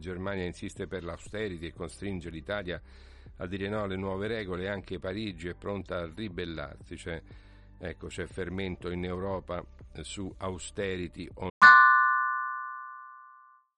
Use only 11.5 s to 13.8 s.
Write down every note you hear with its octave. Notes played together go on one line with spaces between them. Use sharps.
C6 D6 F#6 A6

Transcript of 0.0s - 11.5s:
Germania insiste per l'austerity e costringe l'Italia a dire no alle nuove regole, anche Parigi è pronta a ribellarsi, cioè, ecco, c'è fermento in Europa su austerity o